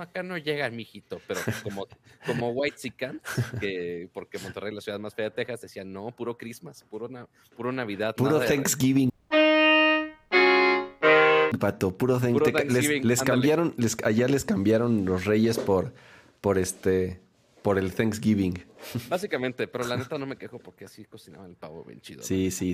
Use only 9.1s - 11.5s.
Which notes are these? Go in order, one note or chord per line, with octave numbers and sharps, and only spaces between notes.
D#4
C#3 G#3 F4 F#4 G#4
C3 D#3